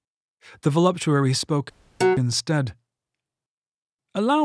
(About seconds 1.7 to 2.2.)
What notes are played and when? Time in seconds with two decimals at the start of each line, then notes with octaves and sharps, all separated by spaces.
2.00 F#3